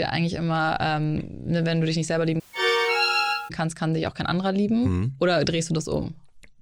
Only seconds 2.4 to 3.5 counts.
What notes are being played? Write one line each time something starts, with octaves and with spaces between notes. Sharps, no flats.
F#4 A#4 D6 G6 A6 C#7
G#5 E6 F6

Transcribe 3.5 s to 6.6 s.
kannst, kann dich auch kein anderer lieben. Mhm. Oder drehst du das um?